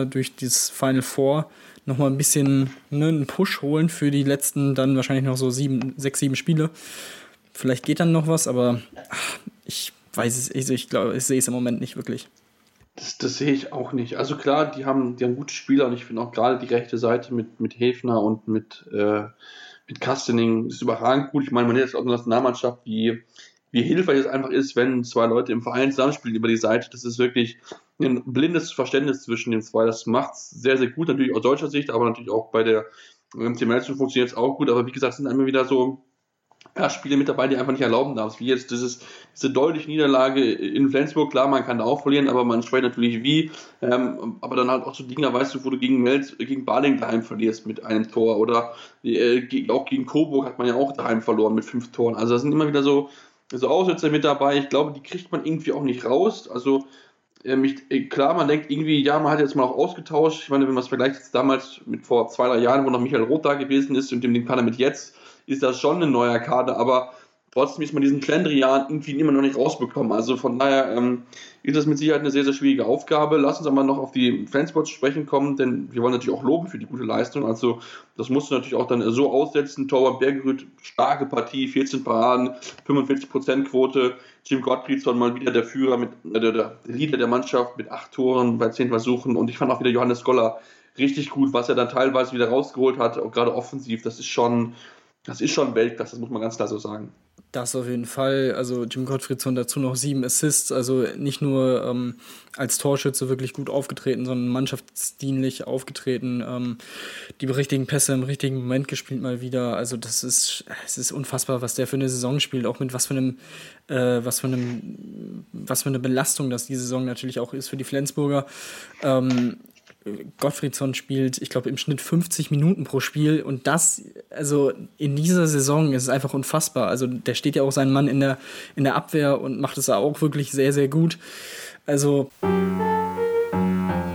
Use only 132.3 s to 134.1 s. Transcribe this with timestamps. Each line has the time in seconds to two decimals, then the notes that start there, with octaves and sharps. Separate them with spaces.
132.43 F#2 G4
132.79 A4
133.17 A#4
133.53 F#2
133.89 F2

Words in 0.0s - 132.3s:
durch dieses Final Four nochmal ein bisschen ne, einen Push holen für die letzten dann wahrscheinlich noch so sieben, sechs, sieben Spiele. Vielleicht geht dann noch was, aber ach, ich weiß es, ich, ich glaube, ich sehe es im Moment nicht wirklich. Das, das, sehe ich auch nicht. Also klar, die haben, die haben gute Spieler und ich finde auch gerade die rechte Seite mit, mit Hefner und mit, äh, mit Kastening ist überragend gut. Ich meine, man hat jetzt auch eine Nationalmannschaft, wie, wie hilfreich es einfach ist, wenn zwei Leute im Verein zusammenspielen über die Seite. Das ist wirklich ein blindes Verständnis zwischen den zwei. Das macht es sehr, sehr gut, natürlich aus deutscher Sicht, aber natürlich auch bei der MCML funktioniert es auch gut. Aber wie gesagt, es sind immer wieder so ja, Spiele mit dabei, die einfach nicht erlauben darfst. Wie jetzt dieses, diese deutliche Niederlage in Flensburg, klar, man kann da auch verlieren, aber man spricht natürlich wie. Ähm, aber dann halt auch so Dinger, weißt du, wo du gegen Mels, gegen Baling daheim verlierst mit einem Tor oder äh, auch gegen Coburg hat man ja auch daheim verloren mit fünf Toren. Also da sind immer wieder so, so Aussätze mit dabei. Ich glaube, die kriegt man irgendwie auch nicht raus. Also ähm, ich, äh, klar, man denkt irgendwie, ja, man hat jetzt mal auch ausgetauscht. Ich meine, wenn man es vergleicht jetzt damals mit vor zwei, drei Jahren, wo noch Michael Roth da gewesen ist und dem den Kader mit jetzt, ist das schon ein neuer Kader, aber trotzdem ist man diesen Schlendrian irgendwie immer noch nicht rausbekommen. Also von daher ähm, ist das mit Sicherheit eine sehr, sehr schwierige Aufgabe. Lass uns aber noch auf die Fanspots sprechen kommen, denn wir wollen natürlich auch loben für die gute Leistung. Also das musst du natürlich auch dann so aussetzen. Torwart Bergerüth, starke Partie, 14 Paraden, 45% Quote. Jim Gottfriedson mal wieder der Führer, mit, äh, der, der Leader der Mannschaft mit acht Toren bei zehn Versuchen. Und ich fand auch wieder Johannes Goller richtig gut, was er dann teilweise wieder rausgeholt hat, auch gerade offensiv. Das ist schon das ist schon Weltklasse, das muss man ganz klar so sagen. Das auf jeden Fall. Also Jim Gottfriedson dazu noch sieben Assists, also nicht nur ähm, als Torschütze wirklich gut aufgetreten, sondern mannschaftsdienlich aufgetreten. Ähm, die richtigen Pässe im richtigen Moment gespielt mal wieder. Also das ist, es ist unfassbar, was der für eine Saison spielt, auch mit was für einem, äh, was für einem, was für eine Belastung das die Saison natürlich auch ist für die Flensburger. Ähm, Gottfriedsson spielt, ich glaube, im Schnitt 50 Minuten pro Spiel und das, also in dieser Saison ist es einfach unfassbar. Also der steht ja auch seinen Mann in der, in der Abwehr und macht es auch wirklich sehr, sehr gut. Also